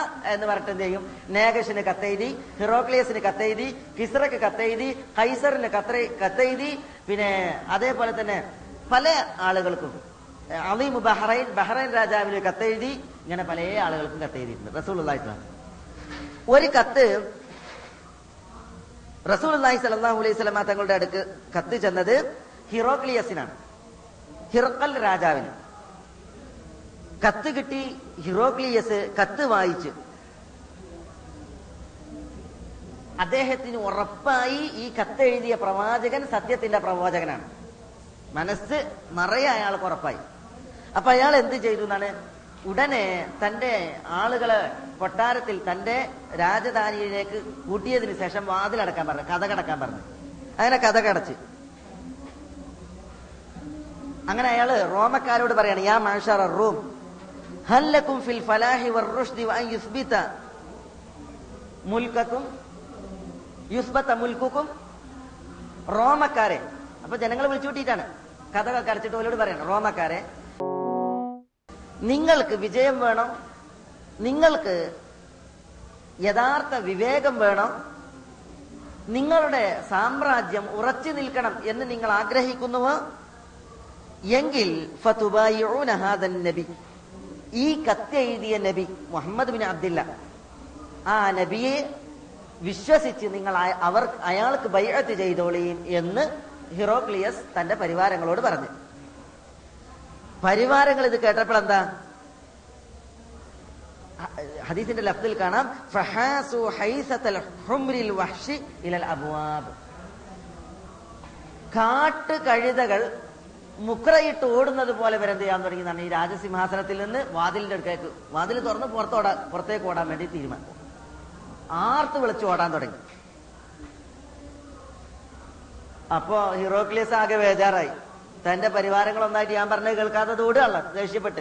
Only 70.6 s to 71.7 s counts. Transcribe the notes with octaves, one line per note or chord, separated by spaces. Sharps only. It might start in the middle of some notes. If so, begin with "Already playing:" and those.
Already playing: C#3 F#3
B3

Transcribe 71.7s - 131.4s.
നിങ്ങൾക്ക് വിജയം വേണം നിങ്ങൾക്ക് യഥാർത്ഥ വിവേകം വേണം നിങ്ങളുടെ സാമ്രാജ്യം ഉറച്ചു നിൽക്കണം എന്ന് നിങ്ങൾ ആഗ്രഹിക്കുന്നുവോ? എങ്കിൽ നബി. ഈ കത്തെഴുതിയ നബി മുഹമ്മദ് ബിൻ അബ്ദില്ല. ആ നബിയെ വിശ്വസിച്ച് നിങ്ങൾ അവർ അയാൾക്ക് ബൈഅത്ത് ചെയ്തോളീം എന്ന് ഹിറോക്ലിയസ് തന്റെ പരിവാരങ്ങളോട് പറഞ്ഞു. പരിവാരങ്ങൾ ഇത് കേട്ടപ്പോൾ എന്താ? ഹദീസിന്റെ ലഫ്തിൽ കാണാം കാട്ട് കഴുതകൾ മുക്രയിട്ട് ഓടുന്നത് പോലെ വരെ ചെയ്യാൻ തുടങ്ങിയതാണ് ഈ രാജസിംഹാസനത്തിൽ നിന്ന് വാതിലിന്റെ അടുക്കേക്ക് വാതിൽ തുറന്ന് പുറത്തോടാ പുറത്തേക്ക് ഓടാൻ വേണ്ടി തീരുമാനം. ആർത്ത് വിളിച്ച് ഓടാൻ തുടങ്ങി. അപ്പോ ഹീറോക്ലിയസ് ആകെ ബേജാറായി. തന്റെ പരിവാരങ്ങൾ ഒന്നായിട്ട് ഞാൻ പറഞ്ഞത് കേൾക്കാത്തത് ഓടുകയല്ല ദേഷ്യപ്പെട്ട്.